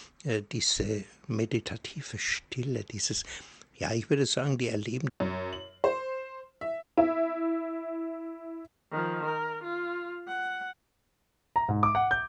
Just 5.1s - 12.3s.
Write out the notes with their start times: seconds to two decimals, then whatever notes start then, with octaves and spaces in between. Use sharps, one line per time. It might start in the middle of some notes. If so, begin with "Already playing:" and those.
5.20 F#2
5.53 F#7
5.84 C5
6.61 E5
6.97 E4 E5
8.92 D#3 F3
9.26 A#4
9.64 F4
10.28 F#5
11.56 A#5
11.68 G#2
11.83 D6
11.95 F#5
12.11 G6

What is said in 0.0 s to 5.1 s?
äh, diese meditative Stille, dieses ja, ich würde sagen, die erleben